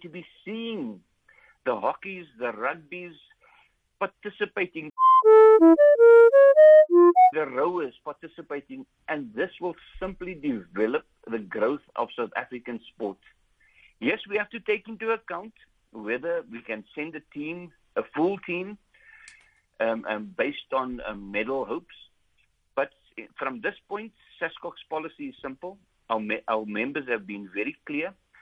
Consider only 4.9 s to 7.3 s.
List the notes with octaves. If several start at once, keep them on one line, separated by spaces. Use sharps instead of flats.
C6
A4
E4
D5
A#4
C#5
D#5
F4
F#5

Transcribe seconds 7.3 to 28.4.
the rowers participating, and this will simply develop the growth of South African sport. Yes, we have to take into account whether we can send a team, a full team, um, um, based on um, medal hopes. But from this point, SASCOC's policy is simple. Our, me- our members have been very clear.